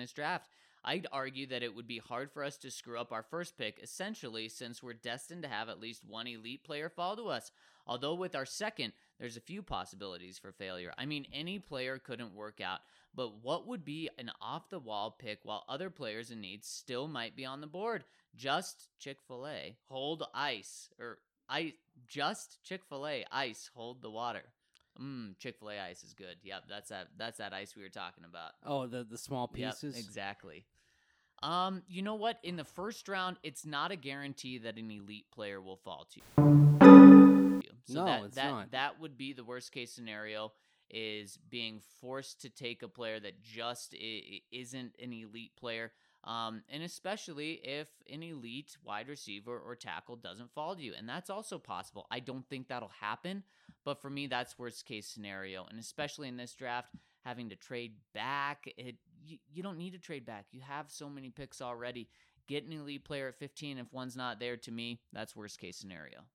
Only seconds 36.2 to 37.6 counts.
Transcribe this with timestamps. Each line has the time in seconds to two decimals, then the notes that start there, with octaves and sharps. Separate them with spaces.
36.38 D3
36.81 G3 C#4 A4 B4 D#6 A6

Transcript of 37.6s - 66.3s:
you. So No, that, it's that, not. That would be the worst case scenario is being forced to take a player that just isn't an elite player. Um, and especially if an elite wide receiver or tackle doesn't fall to you. And that's also possible. I don't think that'll happen, but for me, that's worst case scenario. And especially in this draft, having to trade back, it you, you don't need to trade back. You have so many picks already. Get an elite player at 15. If one's not there, to me, that's worst case scenario.